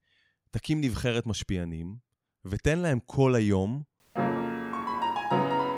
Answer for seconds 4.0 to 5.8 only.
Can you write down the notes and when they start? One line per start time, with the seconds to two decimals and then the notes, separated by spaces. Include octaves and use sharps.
4.15 F2 C#3 F#3 A#3
4.73 C#6
4.87 B5
5.02 A#5
5.16 G#5
5.30 F#2 C#3 F#3 B3 A#5
5.51 A#5
5.59 B5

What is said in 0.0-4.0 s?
תקים נבחרת משפיענים, ותן להם כל היום